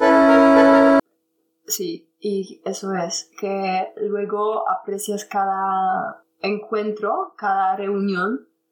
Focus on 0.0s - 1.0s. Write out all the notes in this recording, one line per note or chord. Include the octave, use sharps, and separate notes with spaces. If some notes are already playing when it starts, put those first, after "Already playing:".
C#4 E4 A4 B4
A#4
A4 B4
A#4